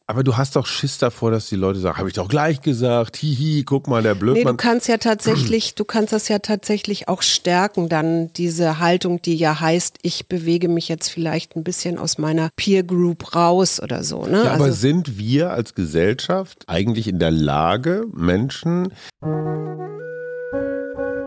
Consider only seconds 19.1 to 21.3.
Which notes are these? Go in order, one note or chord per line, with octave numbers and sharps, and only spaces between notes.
D#3 D#4
F#4
F#4
G#4
F#4
F#4
G#4
B4
C#4
C#4 B4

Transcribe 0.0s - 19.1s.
Aber du hast doch Schiss davor, dass die Leute sagen, habe ich doch gleich gesagt, hihi, guck mal, der Blödmann. Nee, du kannst ja tatsächlich, du kannst das ja tatsächlich auch stärken, dann diese Haltung, die ja heißt, ich bewege mich jetzt vielleicht ein bisschen aus meiner Peer Group raus oder so. Ne? Ja, aber also, sind wir als Gesellschaft eigentlich in der Lage, Menschen,